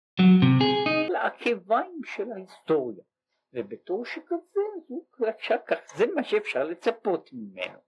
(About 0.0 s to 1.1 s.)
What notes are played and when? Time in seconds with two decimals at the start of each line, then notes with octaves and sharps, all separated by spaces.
0.19 F#3
0.42 C3
0.61 G#4
0.86 D#4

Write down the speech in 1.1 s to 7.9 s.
לעקביים של ההיסטוריה, ובתור שכזה, הוא עכשיו כך, זה מה שאפשר לצפות ממנו,